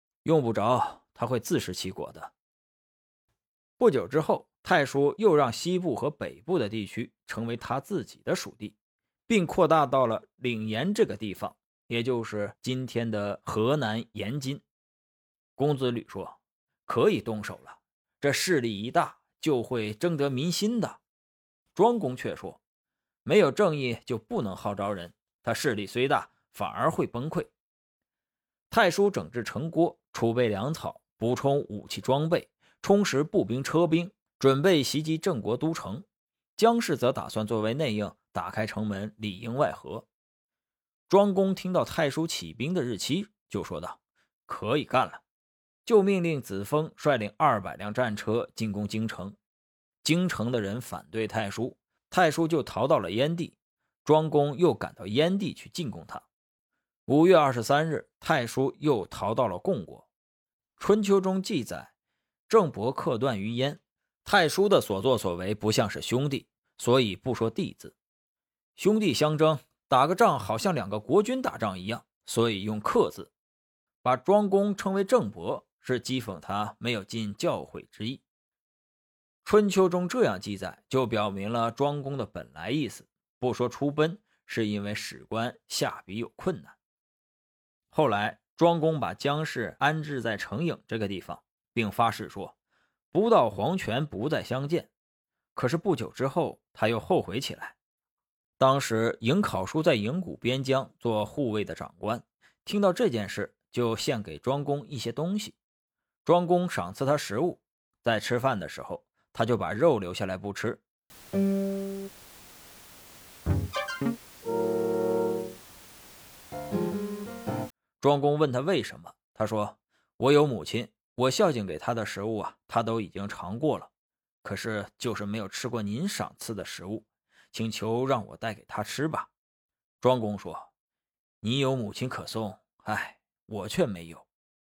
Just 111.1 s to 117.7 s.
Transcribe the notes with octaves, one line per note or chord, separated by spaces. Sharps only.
G3 D5
E2 G2 C#3
C#5 D5 G5 C6 D6 D#6
C6 F6 G6
C#3 A#3
A2 F#3 A#4
D2 F5
D#3 F3 G3 G#3
G3 G#3
A#3 C5
A2 C3 A#3 D4 A4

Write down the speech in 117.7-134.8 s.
庄公问他为什么，他说：“我有母亲，我孝敬给他的食物啊，他都已经尝过了，可是就是没有吃过您赏赐的食物。”请求让我带给他吃吧。庄公说：“你有母亲可送，哎，我却没有。”